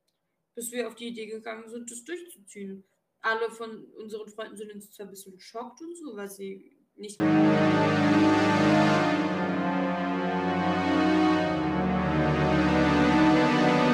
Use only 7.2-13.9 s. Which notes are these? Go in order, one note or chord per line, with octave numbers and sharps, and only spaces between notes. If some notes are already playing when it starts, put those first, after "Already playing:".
Already playing: G#2 D#3 F#3 D4 D#4
D4
D#4
F4
F#2 F3
F#4
D#4
D#2 D3 F#3
D#4
D4
B3
B3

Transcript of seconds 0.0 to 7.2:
bis wir auf die Idee gegangen sind, das durchzuziehen. Alle von unseren Freunden sind uns zwar ein bisschen geschockt und so, weil sie nicht